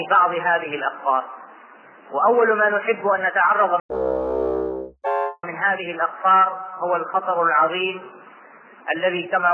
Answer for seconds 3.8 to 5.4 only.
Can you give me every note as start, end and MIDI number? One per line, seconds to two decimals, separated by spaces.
3.90 4.84 36
5.04 5.27 68
5.04 5.27 73
5.04 5.27 77
5.04 5.27 79
5.04 5.27 81
5.04 5.27 84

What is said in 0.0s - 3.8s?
بعض هذه الأخبار. وأول ما نحب أن نتعرض